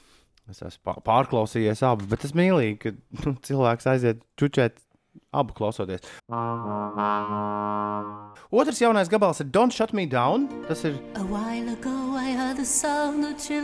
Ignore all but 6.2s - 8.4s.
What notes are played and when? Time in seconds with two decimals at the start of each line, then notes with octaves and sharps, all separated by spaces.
6.30 A#2
6.63 G#2
6.96 G#2
7.30 G#2